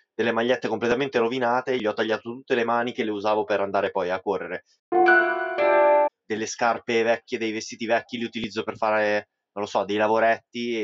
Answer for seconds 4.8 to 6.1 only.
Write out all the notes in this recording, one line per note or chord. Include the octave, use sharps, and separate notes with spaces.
F4 F#4 F#5
E4 D6 F#6
D4 E4 G4 D5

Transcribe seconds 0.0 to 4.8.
delle magliette completamente rovinate, gli ho tagliato tutte le maniche, le usavo per andare poi a correre,